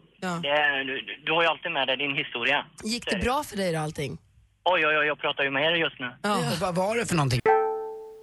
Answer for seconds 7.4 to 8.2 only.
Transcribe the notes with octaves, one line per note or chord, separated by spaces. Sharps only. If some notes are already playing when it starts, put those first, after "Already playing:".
A4 G5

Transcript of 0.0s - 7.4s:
Ja. Det, är- du, du har ju alltid med dig din historia. Gick det bra för dig då allting? Oj, oj, oj, jag pratar ju med er just nu. Och vad var det för någonting?